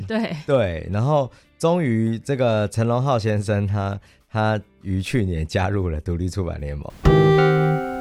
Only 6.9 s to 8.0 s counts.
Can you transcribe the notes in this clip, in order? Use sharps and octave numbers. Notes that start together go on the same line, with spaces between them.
G#1 C#2 D#3 E3 G4
C4 F#5 F6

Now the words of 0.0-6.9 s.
对对，然后终于这个陈龙浩先生他，他他于去年加入了独立出版联盟。